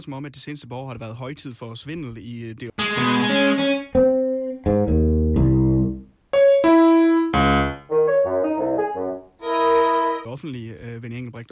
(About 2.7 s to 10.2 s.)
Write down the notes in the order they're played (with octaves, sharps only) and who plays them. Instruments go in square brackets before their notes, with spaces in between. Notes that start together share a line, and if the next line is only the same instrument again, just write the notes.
[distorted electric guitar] G#3
[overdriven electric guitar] B2
C#4
C#4
[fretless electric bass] C4
G#2
D#2
C2
[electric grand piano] C#5
E4
C#2
[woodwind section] D#3
C#5
F#2
D#4
C2
G#4
F#2
[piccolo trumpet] E4 [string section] A#4 D#5